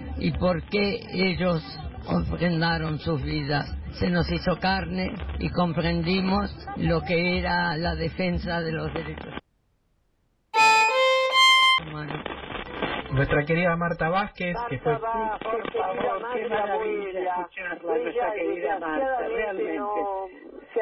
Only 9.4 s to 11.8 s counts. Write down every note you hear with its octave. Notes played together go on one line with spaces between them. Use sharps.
A4 D#7
C5
C6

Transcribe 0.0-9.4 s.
y por qué ellos ofrendaron sus vidas. Se nos hizo carne y comprendimos lo que era la defensa de los derechos